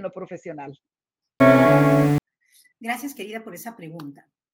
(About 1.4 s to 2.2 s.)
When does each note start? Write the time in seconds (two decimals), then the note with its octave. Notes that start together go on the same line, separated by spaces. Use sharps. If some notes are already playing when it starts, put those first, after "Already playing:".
Already playing: C3 E3 A3 C#4
1.66 D3